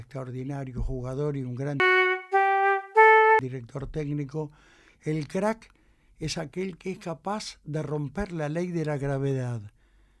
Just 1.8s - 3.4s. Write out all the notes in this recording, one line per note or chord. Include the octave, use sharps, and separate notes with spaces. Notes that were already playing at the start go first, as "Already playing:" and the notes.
Already playing: F#4
G4
A4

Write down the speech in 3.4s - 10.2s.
director técnico, el crack es aquel que es capaz de romper la ley de la gravedad.